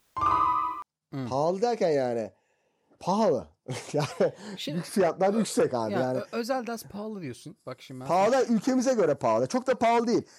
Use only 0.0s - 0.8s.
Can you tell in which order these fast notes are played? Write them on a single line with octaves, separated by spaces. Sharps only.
C6 D6 D#6 B5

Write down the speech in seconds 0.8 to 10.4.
Pahalı derken yani pahalı. yani Şimdi- fiyatlar yüksek abi. Ya, yani ö- özel ders pahalı diyorsun. Bak şimdi ben Pahalı ülkemize göre pahalı. Çok da pahalı değil.